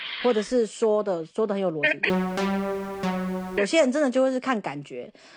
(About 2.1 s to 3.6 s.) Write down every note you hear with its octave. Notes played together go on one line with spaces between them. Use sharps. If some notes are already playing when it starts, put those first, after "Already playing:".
Already playing: F#3
G3
F#3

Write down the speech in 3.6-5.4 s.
有些人真的就会是看感觉，